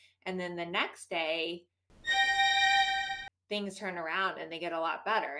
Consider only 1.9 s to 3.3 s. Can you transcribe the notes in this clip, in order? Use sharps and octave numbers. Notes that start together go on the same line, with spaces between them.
G5 A#6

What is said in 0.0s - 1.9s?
And then the next day,